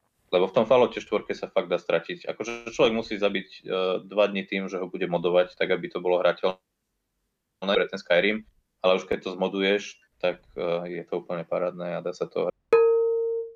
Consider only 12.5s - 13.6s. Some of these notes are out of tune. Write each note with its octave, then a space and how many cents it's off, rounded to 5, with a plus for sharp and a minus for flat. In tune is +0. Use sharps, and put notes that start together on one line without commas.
A#4 -30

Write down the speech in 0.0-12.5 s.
Lebo v tom Falloute 4 sa fakt dá stratiť. Akože človek musí zabiť uh, dva dní tým, že ho bude modovať, tak aby to bolo hrateľné pre ten Skyrim, ale už keď to zmoduješ, tak uh, je to úplne parádne a dá sa to